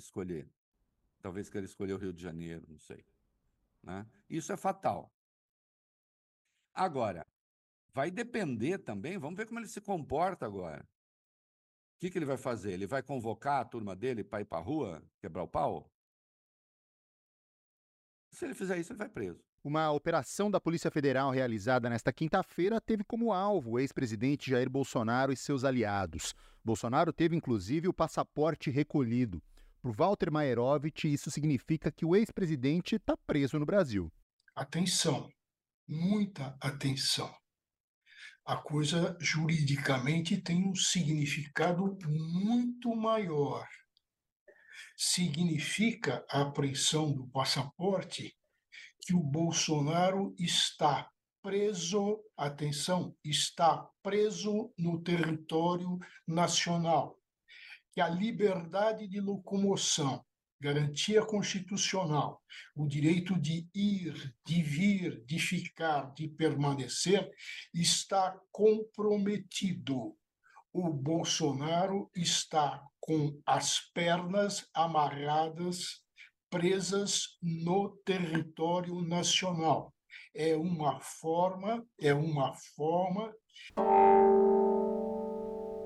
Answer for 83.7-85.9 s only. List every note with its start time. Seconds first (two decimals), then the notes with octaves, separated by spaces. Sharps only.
83.77 G3 A3 D#4